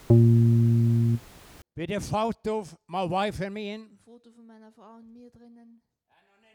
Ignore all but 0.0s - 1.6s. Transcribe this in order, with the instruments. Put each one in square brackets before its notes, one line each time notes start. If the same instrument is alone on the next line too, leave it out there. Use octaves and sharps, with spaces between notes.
[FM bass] A#2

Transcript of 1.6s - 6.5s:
With a photo of my wife and me in. Ein Foto von meiner Frau und mir drinnen.